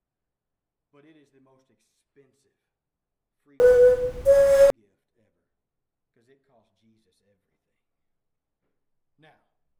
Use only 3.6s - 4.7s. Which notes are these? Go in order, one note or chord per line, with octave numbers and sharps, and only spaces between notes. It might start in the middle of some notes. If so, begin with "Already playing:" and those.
Already playing: B4
C#5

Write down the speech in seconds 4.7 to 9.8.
gift ever. Because it cost Jesus everything. Now,